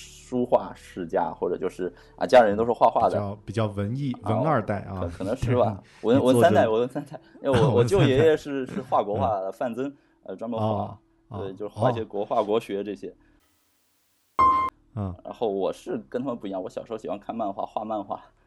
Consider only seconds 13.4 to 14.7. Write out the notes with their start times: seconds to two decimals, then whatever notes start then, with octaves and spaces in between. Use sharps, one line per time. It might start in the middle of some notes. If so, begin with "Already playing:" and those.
14.39 C6